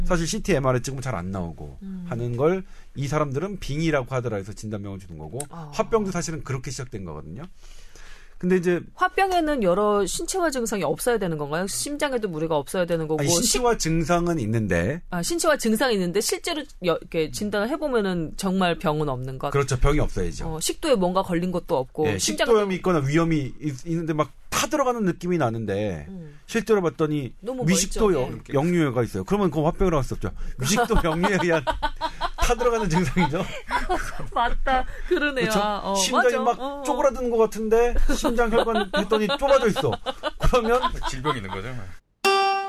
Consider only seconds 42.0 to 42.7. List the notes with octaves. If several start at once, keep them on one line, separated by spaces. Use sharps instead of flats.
G4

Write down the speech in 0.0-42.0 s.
사실 CT, MR을 찍으면 잘 안 나오고 음. 하는 걸 이 사람들은 빙이라고 하더라 해서 진단명을 주는 거고 아. 화병도 사실은 그렇게 시작된 거거든요. 근데 이제 화병에는 여러 신체화 증상이 없어야 되는 건가요? 심장에도 무리가 없어야 되는 거고 아니, 신체화 증상은 있는데 아, 신체화 증상이 있는데 실제로 여- 이렇게 진단을 해보면은 정말 병은 없는 것. 그렇죠 병이 없어야죠. 어, 식도에 뭔가 걸린 것도 없고. 예, 심장에도- 식도염이 있거나 위험이 있, 있는데 막 타 들어가는 느낌이 나는데 음. 실제로 봤더니 너무 위식도. 영- 역류가 있어요. 그러면 그건 화병이라고 할수 없죠. 위식도 역류에 의한 타들어가는 증상이죠. 맞다. 그러네요. 그렇죠? 아, 어, 심장이 맞아. 막 어, 어. 쪼그라드는 것 같은데 심장 혈관 했더니 좁아져 있어. 그러면 질병이 있는 거죠.